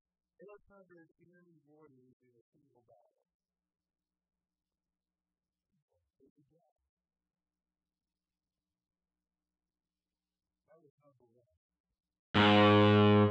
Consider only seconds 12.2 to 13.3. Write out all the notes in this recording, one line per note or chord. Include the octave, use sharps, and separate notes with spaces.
G#2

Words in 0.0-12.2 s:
800 enemy warriors in a single battle. That was number one.